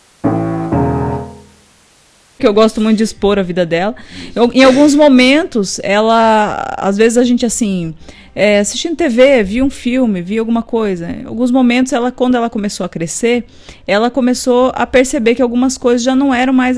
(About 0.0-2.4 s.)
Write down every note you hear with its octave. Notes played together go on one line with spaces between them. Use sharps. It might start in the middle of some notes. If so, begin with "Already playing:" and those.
A1 A2 E3
E1 E2 C#3